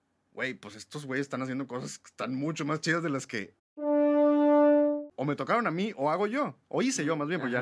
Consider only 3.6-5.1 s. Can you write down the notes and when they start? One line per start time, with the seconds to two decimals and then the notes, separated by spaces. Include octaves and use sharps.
3.79 D4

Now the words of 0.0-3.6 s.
güey, pues estos güeyes están haciendo cosas que están mucho más chidas de las que